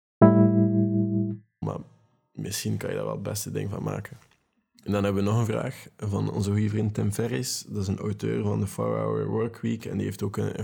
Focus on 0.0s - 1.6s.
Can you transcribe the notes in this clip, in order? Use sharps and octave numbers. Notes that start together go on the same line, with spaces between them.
A2 G3 E4